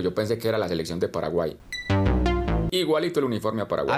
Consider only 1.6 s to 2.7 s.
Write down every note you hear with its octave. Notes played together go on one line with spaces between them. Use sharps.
B6
G2
B1
F4
A1